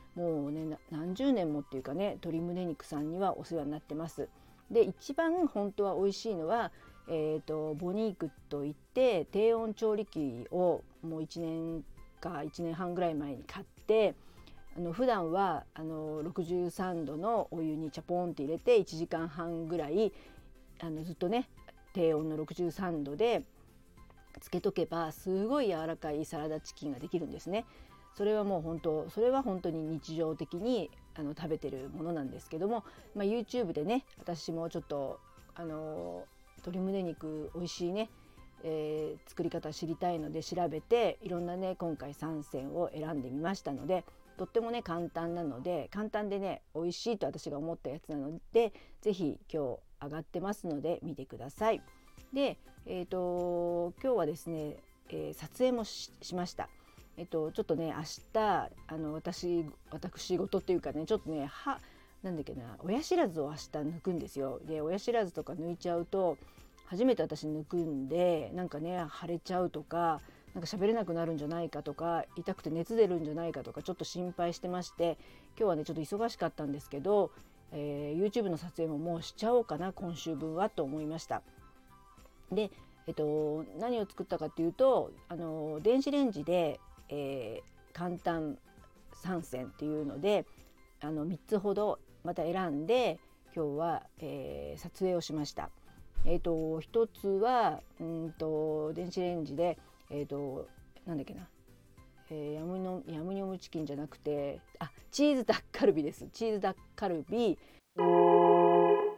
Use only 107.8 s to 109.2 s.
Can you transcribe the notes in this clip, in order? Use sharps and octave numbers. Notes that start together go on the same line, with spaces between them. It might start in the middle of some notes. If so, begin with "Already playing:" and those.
F3 G#4 G#5 B5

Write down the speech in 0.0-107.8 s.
もうね何十年もっていうかね鶏胸肉さんにはお世話になってます。で一番本当は美味しいのは、えーと、ボニークといって低温調理器をもう1年 か1年半ぐらい前に買って あの普段はあの63度のお湯にチャポンって入れて1時間半ぐらい あのずっとね 低温の63度で つけとけばすごい柔らかいサラダチキンができるんですね。それはもう本当それは本当に日常的にあの食べてるものなんですけども、まあ、YouTube でね私もちょっと あの鶏胸肉美味しいね、えー、作り方知りたいので調べていろんなね今回3選を選んでみましたので とってもね簡単なので簡単でね美味しいと私が思ったやつなので是非今日上がってますので見てください。で、えーと、今日はですね、えー、撮影もしました。えっ、とちょっとね明日あの私私事っていうかねちょっとねはなんだっけな親知らずを明日抜くんですよ。で親知らずとか抜いちゃうと初めて私抜くんでなんかね腫れちゃうとかなんか喋れなくなるんじゃないかとか痛くて熱出るんじゃないかとかちょっと心配してまして今日はねちょっと忙しかったんですけど、えー、YouTube の撮影ももうしちゃおうかな今週分はと思いました。で、えっと、何を作ったかっていうとあの電子レンジで、えー、簡単 3選っていうので あの3つほどまた選んで 今日は、えー、撮影をしました。えーと、と一つはうんと電子レンジでえっ、ー、となんだっけな、えー、ヤムのヤムニョムチキンじゃなくてあチーズダッカルビです。チーズダッカルビ。